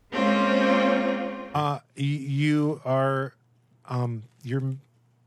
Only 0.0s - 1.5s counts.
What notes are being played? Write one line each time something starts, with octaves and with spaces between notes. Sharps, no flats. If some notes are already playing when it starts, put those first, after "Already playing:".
G#3 A#3 C4 C#4 F4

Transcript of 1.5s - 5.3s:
Uh, you are um, you're